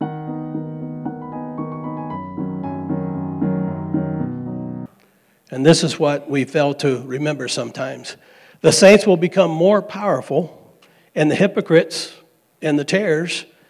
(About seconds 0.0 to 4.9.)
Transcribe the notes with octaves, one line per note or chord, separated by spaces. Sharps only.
D#3 F#5
B3 D#4
D#3
B3 D#4
D#3 F#5
B5
B3 D#4 G#5
D#3 C#6
C#6
B3 D#4 B5
G#5
F#2 B5
D#3 F#3 C#4
F#2 G#5
D#3 F#3 C#4
F#2
D#3 F#3 C#4
F#2
D#3 F#3 C#4
B2
F#3 D#4